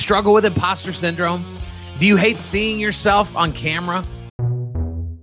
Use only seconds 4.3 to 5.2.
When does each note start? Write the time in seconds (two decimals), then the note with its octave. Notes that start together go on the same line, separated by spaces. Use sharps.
4.39 B2
4.75 E2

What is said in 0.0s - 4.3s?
struggle with imposter syndrome? Do you hate seeing yourself on camera?